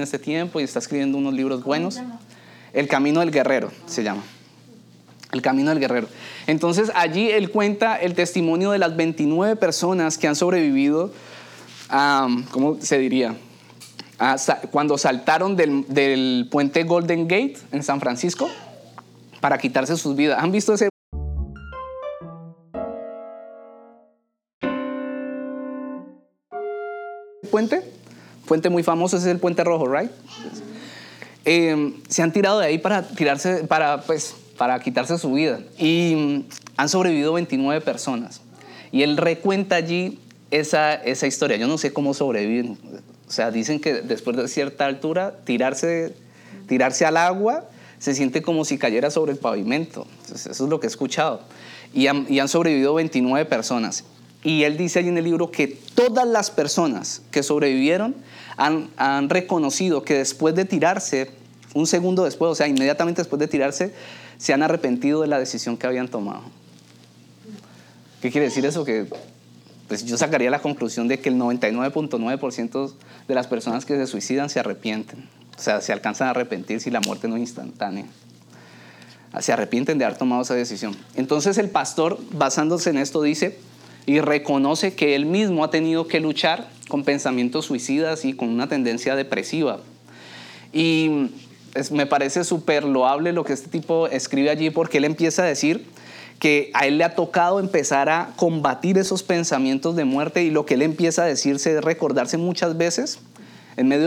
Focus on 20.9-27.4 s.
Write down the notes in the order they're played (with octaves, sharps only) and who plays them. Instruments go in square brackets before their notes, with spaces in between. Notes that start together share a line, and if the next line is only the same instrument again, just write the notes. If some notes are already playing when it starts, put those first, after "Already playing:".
[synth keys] D2
C#2
F6
C5
D5
E3
[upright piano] A#3 C#4 D#5 E5
[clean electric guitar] F#3 C4 D4
[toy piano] G#4 [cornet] F5